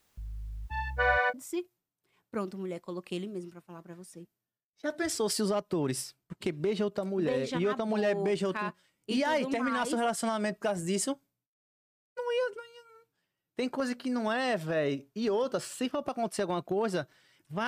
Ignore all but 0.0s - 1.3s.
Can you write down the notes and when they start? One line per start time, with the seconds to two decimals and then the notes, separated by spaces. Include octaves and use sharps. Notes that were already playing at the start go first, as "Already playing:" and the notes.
0.17 G#1
0.71 C2 A5
0.98 B4 D5 F#5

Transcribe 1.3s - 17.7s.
disse, pronto, mulher, coloquei ele mesmo pra falar pra você. Já pensou se os atores, porque beija outra mulher Beija e outra mulher boca beija outra. E, aí, tudo terminasse o mais. relacionamento por causa disso? Não ia, não ia. Tem coisa que não é, velho. E outra, se for pra acontecer alguma coisa, vai